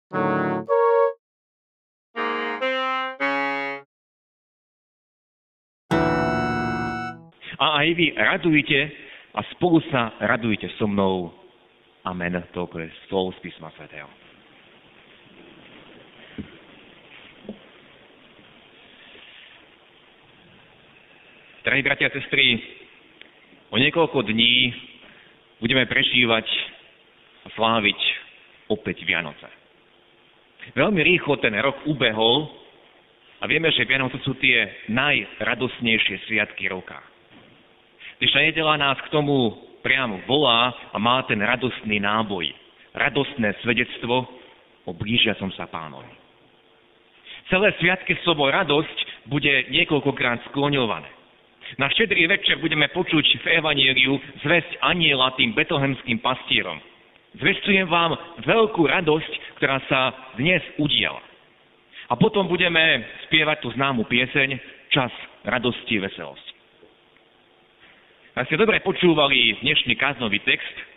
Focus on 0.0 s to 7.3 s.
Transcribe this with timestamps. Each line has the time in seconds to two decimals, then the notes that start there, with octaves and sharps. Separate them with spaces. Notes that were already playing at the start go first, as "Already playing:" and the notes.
0.14 A2 D3 D#3 F#3
0.69 A#4 C#5
2.17 G#2 A#3
2.61 C4
3.20 C#3 C#4
5.91 A1 D2 A#2 E3 F#5 E6